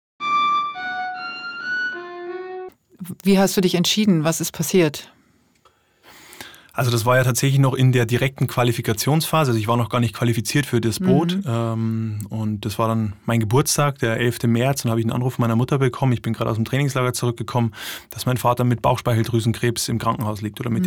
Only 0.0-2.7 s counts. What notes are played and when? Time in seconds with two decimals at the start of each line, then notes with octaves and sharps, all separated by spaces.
0.21 D6
0.76 F#5
1.16 F6
1.62 F#6
1.95 F4
2.29 F#4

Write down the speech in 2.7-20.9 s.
Wie hast du dich entschieden? Was ist passiert? Also das war ja tatsächlich noch in der direkten Qualifikationsphase. Also ich war noch gar nicht qualifiziert für das Boot. Mhm. Ähm, und das war dann mein Geburtstag, der 11. März. Und habe ich einen Anruf meiner Mutter bekommen. Ich bin gerade aus dem Trainingslager zurückgekommen, dass mein Vater mit Bauchspeicheldrüsenkrebs im Krankenhaus liegt oder mit mhm.